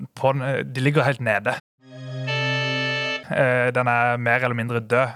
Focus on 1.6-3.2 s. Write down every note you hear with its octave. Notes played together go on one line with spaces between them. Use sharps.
C3 D#5 G#6
A4 D5 A5